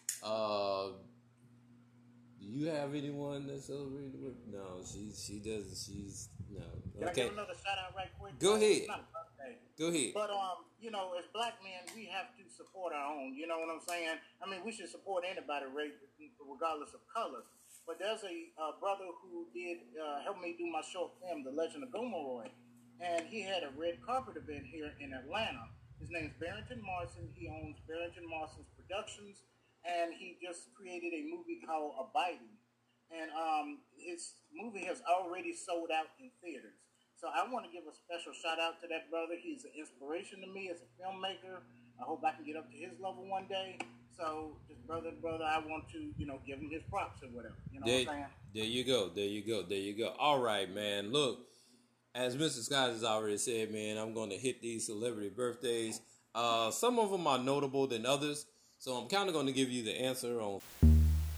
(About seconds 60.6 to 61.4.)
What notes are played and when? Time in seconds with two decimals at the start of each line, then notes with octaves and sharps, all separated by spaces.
60.83 D#2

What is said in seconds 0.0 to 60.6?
Uh, do you have anyone that celebrated with? No, she she doesn't. She's no. Can I give another shout out right quick? Go Uh, ahead. It's not birthday. go ahead. But um, you know, as black men, we have to support our own. You know what I'm saying? I mean, we should support anybody, regardless of color. But there's a uh, brother who did uh, help me do my short film, The Legend of Gomeroy, and he had a red carpet event here in Atlanta. His name is Barrington Marson. He owns Barrington Marson's Productions, and he just created a movie called Abiding. And um, his movie has already sold out in theaters. So I want to give a special shout out to that brother. He's an inspiration to me as a filmmaker. I hope I can get up to his level one day. So just brother to brother, I want to, you know, give him his props or whatever. You know what I'm saying? There, there you go. There you go. There you go. All right, man. Look, as Mr. Scott has already said, man, I'm going to hit these celebrity birthdays. Uh, some of them are notable than others, so I'm kind of going to give you the answer on